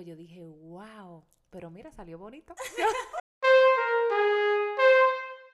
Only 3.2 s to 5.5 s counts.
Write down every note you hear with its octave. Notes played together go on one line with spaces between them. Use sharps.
C5
A#4
G#4
C5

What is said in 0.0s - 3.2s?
Yo dije, wow, pero mira, salió bonito.